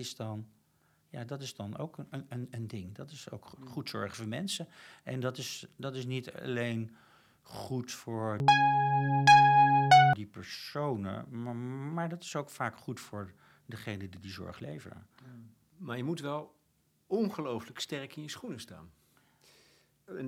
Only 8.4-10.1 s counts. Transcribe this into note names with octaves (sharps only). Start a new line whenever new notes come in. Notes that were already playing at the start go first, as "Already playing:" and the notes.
Already playing: C#3
G#5
G#5
F#5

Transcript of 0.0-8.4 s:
is dan ja, dat is dan ook een, een, een ding. Dat is ook go- goed zorgen voor mensen. En dat is, dat is niet alleen goed voor